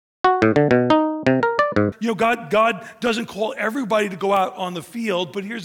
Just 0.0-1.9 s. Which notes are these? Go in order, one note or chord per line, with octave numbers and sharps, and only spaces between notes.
F#4
A2
D3
B2
D#4
C3
A#4
D5
G#2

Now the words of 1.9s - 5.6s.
You know, God, God doesn't call everybody to go out on the field, but here's